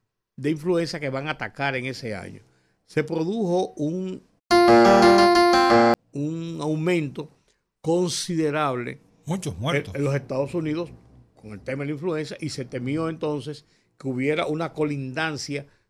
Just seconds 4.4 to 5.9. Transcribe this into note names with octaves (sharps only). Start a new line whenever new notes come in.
F4
A#2
G3
F4
F4
F4
C4
A#2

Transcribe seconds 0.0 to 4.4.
de influenza que van a atacar en ese año. Se produjo un,